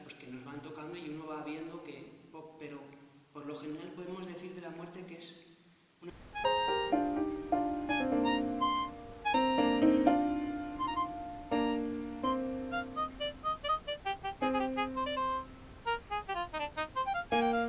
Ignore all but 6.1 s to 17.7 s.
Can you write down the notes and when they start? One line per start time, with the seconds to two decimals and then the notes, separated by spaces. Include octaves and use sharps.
6.35 G#5
6.44 G#4 C5 A#5
6.68 G4 A#4
6.92 D4 F4
7.16 D#4 G4
7.52 D4 F4
7.89 D4 G#5
8.00 C4
8.12 A#3 D4
8.25 A#5
8.61 C6
9.26 G#5
9.34 C4 A#5
9.58 A#3 D4
9.82 C4 D#4
10.06 D4 F4
10.79 C6
10.88 A#5
10.96 C6
11.51 A#3 D4 A#5
12.23 C4 C6
12.72 F5
12.96 D#5
13.20 D5
13.44 D#5
13.64 D5
13.69 D#5
13.87 D5
14.06 G4
14.24 G4
14.42 C4 G#4
14.54 G#4
14.60 G4
14.77 G#4
14.96 C5
15.06 D5
15.16 C5
15.87 A#4
16.11 G#4
16.28 G4
16.35 F4
16.53 D#4
16.59 D4
16.77 D#4
16.96 C5
17.07 G5
17.14 F5
17.31 A#3 G#5
17.41 G5
17.53 F5